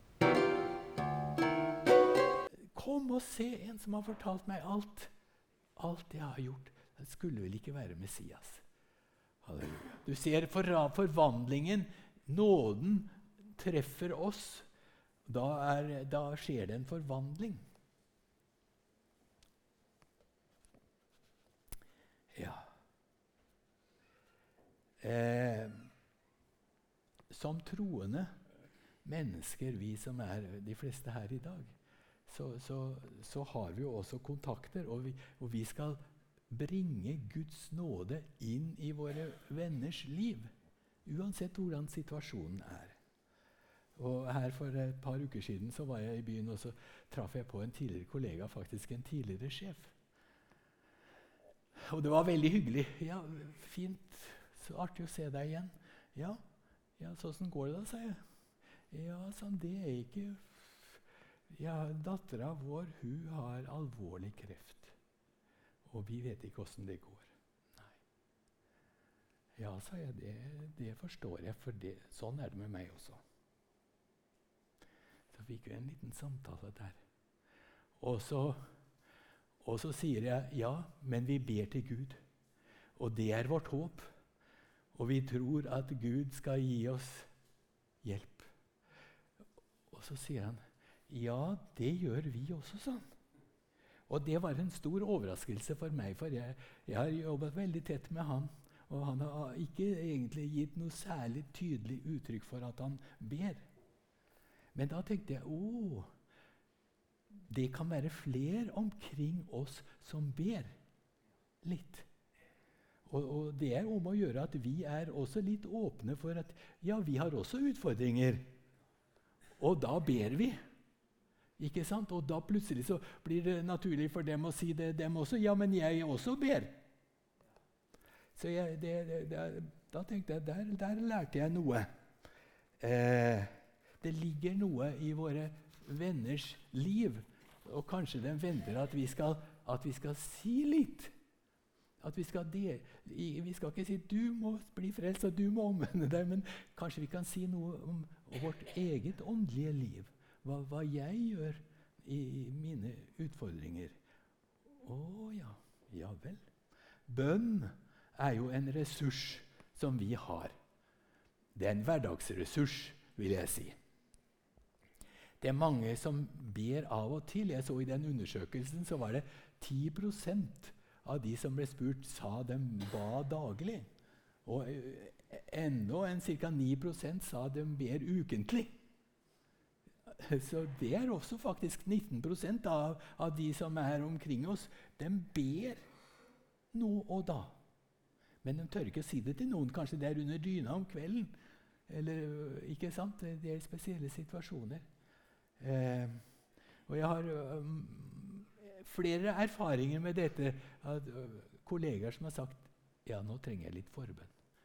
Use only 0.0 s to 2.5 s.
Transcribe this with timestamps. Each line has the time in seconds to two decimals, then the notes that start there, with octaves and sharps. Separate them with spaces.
0.21 D#3 E3 F#3 G3 B3
0.35 F4 G4
0.98 D2
1.38 D#3 E4
1.87 D#4 E4 F#4 G#4 B4 C#5
2.15 G4 C5 C#5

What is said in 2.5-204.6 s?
'Kom og se en som har fortalt meg alt.' Alt jeg har gjort. Det skulle vel ikke være Messias. Halleluja. Du ser for, forvandlingen. Nåden treffer oss. Da, er, da skjer det en forvandling. Ja eh, Som troende mennesker, vi som er de fleste her i dag, så, så, så har vi jo også kontakter. Og vi, og vi, skal bringe Guds nåde inn i våre venners liv. Uansett hvordan situasjonen er. Og her For et par uker siden så var jeg i byen og så traff jeg på en tidligere kollega, faktisk en tidligere sjef. Og det var veldig hyggelig. Ja, fint. Så artig å se deg igjen. Ja, ja så åssen går det da, sa jeg. Ja, sånn, det er ikke Ja, dattera vår hun har alvorlig kreft. Og vi vet ikke åssen det går. Nei. Ja, sa jeg, det, det forstår jeg, for det, sånn er det med meg også. Så fikk vi en liten samtale der. Og så, og så sier jeg ja, men vi ber til Gud. Og det er vårt håp. Og vi tror at Gud skal gi oss hjelp. Og så sier han, 'Ja, det gjør vi også', sånn. Og det var en stor overraskelse for meg, for jeg, jeg har jobbet veldig tett med han. Og han har ikke egentlig gitt noe særlig tydelig uttrykk for at han ber. Men da tenkte jeg å, det kan være flere omkring oss som ber litt. Og, og, det er om å gjøre at vi er også litt åpne for at ja, vi har også utfordringer. Og da ber vi. Ikke sant? Og da plutselig så blir det naturlig for dem å si det, dem også. Ja, men jeg også ber. Så jeg, det, det, da tenkte jeg der, der lærte jeg noe. Eh, det ligger noe i våre venners liv. Og kanskje de venter at vi skal, at vi skal si litt. At vi skal, de, vi skal ikke si 'du må bli frelst', og 'du må omvende deg', men kanskje vi kan si noe om vårt eget åndelige liv. Hva, hva jeg gjør i, mine utfordringer. Å ja. Ja vel. Bønn er jo en ressurs som vi har. Det er en hverdagsressurs, vil jeg si. Det er mange som ber av og til. Jeg så I den undersøkelsen så var det 10% av de som ble spurt, sa de ba daglig. Og eh, enda en ca. 9% sa de ber ukentlig. Så det er også faktisk 19% av, av de som er omkring oss. De ber nå og da. Men de tør ikke å si det til noen. Kanskje det er under dyna om kvelden. Eller, ikke sant? Det er spesielle situasjoner. Eh, og jeg har um, flere erfaringer med dette. At, uh, kollegaer som har sagt ja, nå trenger jeg litt forbønn.